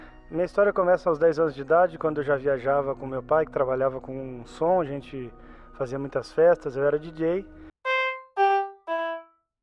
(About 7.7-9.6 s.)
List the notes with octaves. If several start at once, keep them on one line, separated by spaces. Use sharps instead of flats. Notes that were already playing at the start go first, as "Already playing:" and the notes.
C5
G4
E4